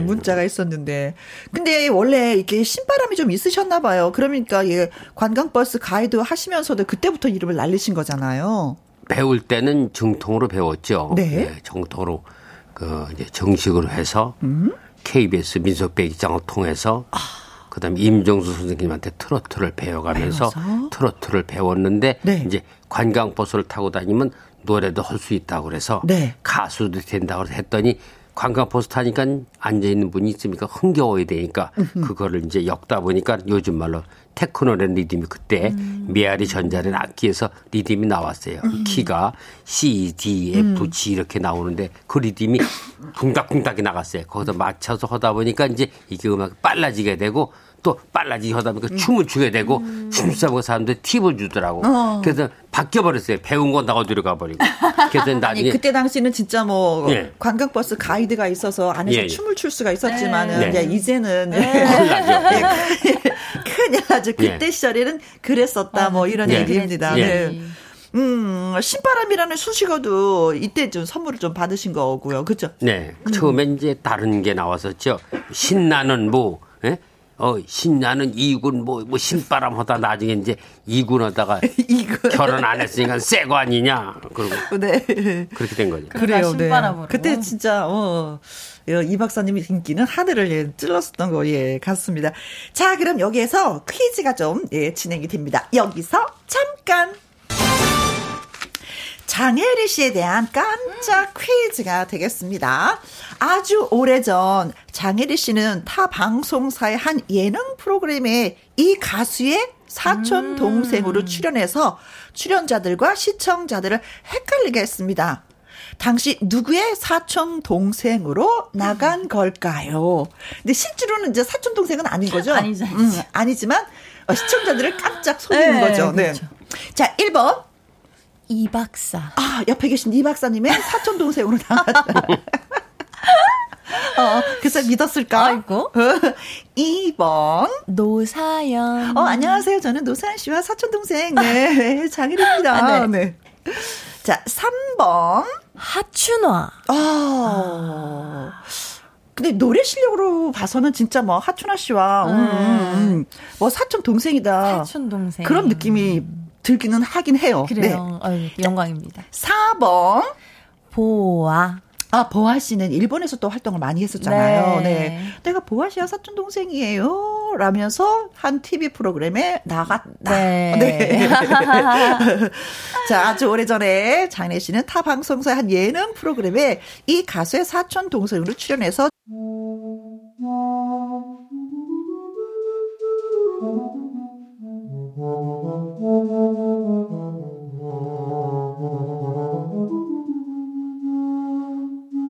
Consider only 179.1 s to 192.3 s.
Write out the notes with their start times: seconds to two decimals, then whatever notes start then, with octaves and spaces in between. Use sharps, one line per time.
179.28 A3
180.39 B3
181.51 C#4
181.70 D4
181.88 E4
182.07 F#4
182.35 A4
182.63 A4
183.00 A4
183.19 A4
183.33 G#4
183.46 F#4
183.61 A3
183.74 B3
183.93 C#4
184.12 B3
184.59 A3
184.86 C#3
185.14 D3
185.42 D3
185.61 E3
185.98 A3
186.26 A3
186.54 A3
186.82 G#3
187.09 E3
187.38 D3
187.66 C#3
187.78 D3
187.91 C#3
188.04 D3
188.16 C#3
188.30 D3
188.42 C#3
188.77 D3
188.91 C#3
189.05 D3
189.19 C#3
189.33 D3
189.51 E3
189.70 G#3
189.89 E4
190.07 D4
190.27 C#4
190.45 C#4
190.73 C#4
191.01 C#4
192.12 C#4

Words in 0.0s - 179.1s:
문자가 있었는데 근데 원래 이렇게 신바람이 좀 있으셨나 봐요. 그러니까 예 관광버스 가이드 하시면서도 그때부터 이름을 날리신 거잖아요. 배울 때는 정통으로 배웠죠. 네. 예, 정통으로 그 이제 정식으로 해서 KBS 민속백일장을 통해서 그다음에 임종수 선생님한테 트로트를 배워가면서 배워서? 트로트를 배웠는데 네. 이제 관광버스를 타고 다니면 노래도 할 수 있다고 그래서 네. 가수도 된다고 했더니 관광버스 타니까 앉아 있는 분이 있으니까 흥겨워야 되니까 그거를 이제 엮다 보니까 요즘 말로 테크노라는 리듬이 그때 메아리 전자는 악기에서 리듬이 나왔어요. 키가 C, D, F, G 이렇게 나오는데 그 리듬이 쿵닥쿵닥이 나갔어요. 거기서 맞춰서 하다 보니까 이제 이게 음악이 빨라지게 되고 또 빨라지게 하다 보니까 춤을 추게 되고 춤싸고 사람들 팁을 주더라고. 그래서 바뀌어버렸어요. 배운 건다 어디로 가버리고. 그래서 아니 나중에 그때 당시는 진짜 뭐 예. 관광버스 가이드가 있어서 안에서 예, 예. 춤을 출 수가 있었지만은 네. 이제 이제는 큰일 나죠. 큰일 나죠. 그때 예. 시절에는 그랬었다 뭐 이런 예. 얘기입니다. 예. 네. 음, 신바람이라는 수식어도 이때 좀 선물을 좀 받으신 거고요. 그죠? 네. 처음엔 이제 다른 게 나왔었죠. 신나는 뭐, 예? 어, 신나는 이군 뭐, 뭐, 신바람 하다 나중에 이제 이군 하다가 이군. 결혼 안 했으니까 새거 아니냐. 그러고 네. 그렇게 된 거죠. 그래요, 네. 신바람으로. 그때 진짜, 어, 예, 이 박사님의 인기는 하늘을 예, 찔렀었던 거, 예, 같습니다. 자, 그럼 여기에서 퀴즈가 좀, 예, 진행이 됩니다. 여기서 잠깐! 장혜리 씨에 대한 깜짝 퀴즈가 되겠습니다. 아주 오래전 장혜리 씨는 타 방송사의 한 예능 프로그램에 이 가수의 사촌 동생으로 출연해서 출연자들과 시청자들을 헷갈리게 했습니다. 당시 누구의 사촌 동생으로 나간 걸까요? 근데 실제로는 이제 사촌 동생은 아닌 거죠? 아니죠, 음, 아니죠. 아니지만 어, 시청자들을 깜짝 속이는 네, 거죠. 네. 그렇죠. 자, 1번. 이 박사. 아, 옆에 계신 이 박사님의 사촌 동생으로 나갔다. 어, 그래서 믿었을까? 아이고. 2번. 노사연. 어, 안녕하세요. 저는 노사연 씨와 사촌 동생, 네, 장일입니다. 아, 네. 자, 3번. 하춘화. 아. 근데 노래 실력으로 봐서는 진짜 뭐 하춘아 씨와 음, 음, 뭐 사촌 동생이다. 사촌 동생. 그런 느낌이 들기는 하긴 해요. 네. 그래요. 아유, 영광입니다. 4번. 보아. 아, 보아 씨는 일본에서 또 활동을 많이 했었잖아요. 네. 네. 내가 보아 씨와 사촌 동생이에요. 라면서 한 TV 프로그램에 나갔다. 네. 네. 자, 아주 오래전에 장래 씨는 타 방송사의 한 예능 프로그램에 이 가수의 사촌 동생으로 출연해서